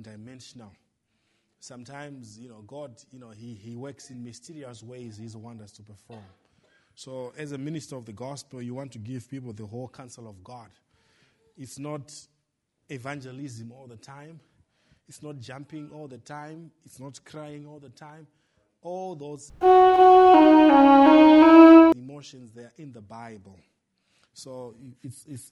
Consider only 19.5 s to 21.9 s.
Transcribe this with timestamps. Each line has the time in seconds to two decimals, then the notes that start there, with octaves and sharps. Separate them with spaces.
19.63 F#4
19.98 F#4
20.34 D#4
20.70 C#4
21.06 D#4
21.42 E4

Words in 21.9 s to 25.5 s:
emotions, they are in the Bible. So, it's, it's,